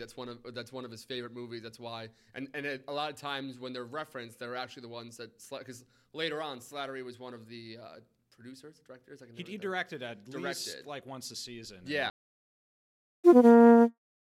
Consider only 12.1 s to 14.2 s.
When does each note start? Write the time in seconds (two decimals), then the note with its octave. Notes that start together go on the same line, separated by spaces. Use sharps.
13.25 F4
13.34 B3
13.43 A#3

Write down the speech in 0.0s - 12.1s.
That's one of that's one of his favorite movies. That's why. And and it, a lot of times when they're referenced, they're actually the ones that because later on Slattery was one of the uh, producers, directors. I can He, he directed at least like once a season in Yeah.